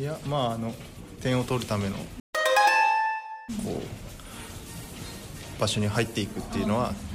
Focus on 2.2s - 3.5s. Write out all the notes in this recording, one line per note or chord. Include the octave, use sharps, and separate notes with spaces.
D#5
C5
G#5
A5